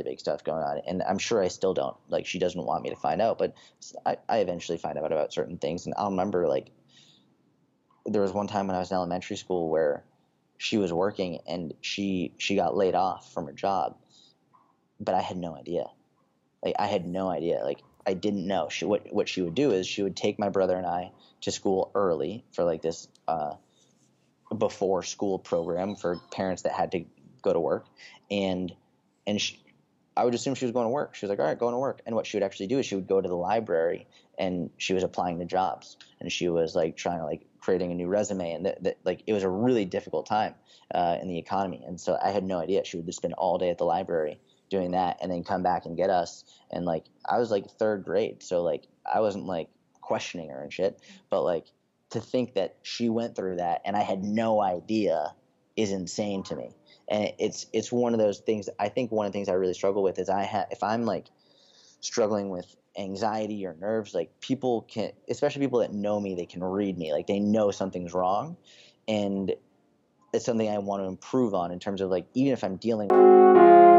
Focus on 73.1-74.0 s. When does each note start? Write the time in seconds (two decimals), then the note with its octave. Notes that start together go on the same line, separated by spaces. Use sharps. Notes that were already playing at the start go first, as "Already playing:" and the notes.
Already playing: G#3 C4 F#4
73.55 F3 G#3 F4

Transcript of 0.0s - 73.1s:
big stuff going on. And I'm sure I still don't. Like, she doesn't want me to find out, but I, I eventually find out about certain things. And I'll remember, like, there was one time when I was in elementary school where she was working and she she got laid off from her job, but I had no idea. Like, I had no idea. Like, I didn't know. She, what what she would do is she would take my brother and I to school early for like this uh, before school program for parents that had to go to work, and and she, I would assume she was going to work. She was like, all right, going to work. And what she would actually do is she would go to the library and she was applying to jobs and she was like trying to like creating a new resume and that, that like it was a really difficult time uh, in the economy. And so I had no idea. She would just spend all day at the library doing that and then come back and get us. And like I was like third grade, so like I wasn't like questioning her and shit, but like to think that she went through that and I had no idea is insane to me. And it's it's one of those things. I think one of the things I really struggle with is I have if I'm like struggling with anxiety or nerves, like people can, especially people that know me, they can read me, like they know something's wrong, and it's something I want to improve on in terms of like even if I'm dealing